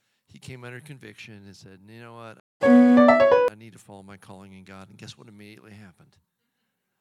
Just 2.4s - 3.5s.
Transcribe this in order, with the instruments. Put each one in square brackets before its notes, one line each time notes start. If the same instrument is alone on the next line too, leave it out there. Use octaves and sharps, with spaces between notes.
[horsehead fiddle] B3 [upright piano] C#5
[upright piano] D5
E5
C#5
B4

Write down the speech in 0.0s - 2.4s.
he came under conviction and said, You know what?